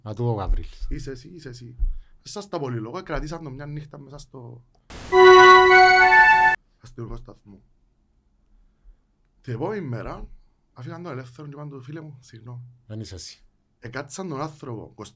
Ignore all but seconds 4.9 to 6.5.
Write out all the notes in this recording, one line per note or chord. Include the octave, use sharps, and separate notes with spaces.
F#4 B5 B6
F#5 C#7
A5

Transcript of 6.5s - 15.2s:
αστυνομικό σταθμό. Την επόμενη μέρα, αφήγαν τον ελεύθερο και είπαν του φίλε μου, συγγνώμη. Δεν είσαι εσύ. Εκάτσαν τον άνθρωπο